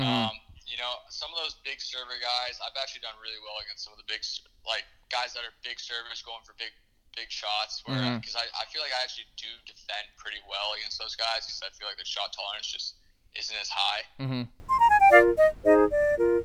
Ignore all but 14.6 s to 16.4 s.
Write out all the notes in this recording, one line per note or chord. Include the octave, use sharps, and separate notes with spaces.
C6
A#5
G#5
G5
F4 A#4 D5 F5
D#5
D#4 G#4 C5 D#5
D5
F4 A#4